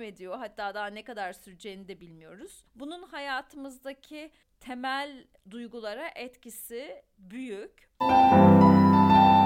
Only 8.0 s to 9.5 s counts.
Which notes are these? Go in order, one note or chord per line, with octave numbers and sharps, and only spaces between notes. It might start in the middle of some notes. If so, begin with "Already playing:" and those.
Already playing: C3 C4 A5 B5
G5
G2 E3 G3 C4
B5
A5
A5
G5